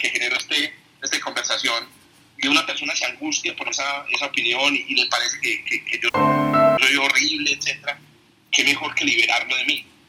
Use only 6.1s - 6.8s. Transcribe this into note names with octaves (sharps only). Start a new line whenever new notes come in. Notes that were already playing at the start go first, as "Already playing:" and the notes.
D3 A3 C4 C5 C6
E5 E6